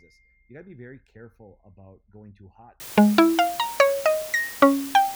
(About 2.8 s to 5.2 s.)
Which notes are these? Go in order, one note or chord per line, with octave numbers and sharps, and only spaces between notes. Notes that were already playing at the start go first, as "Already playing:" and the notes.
G#3
E4
F5
A#5
C#5
D#5
A#6
C#4
G5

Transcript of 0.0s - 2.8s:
this. You got to be very careful about going too hot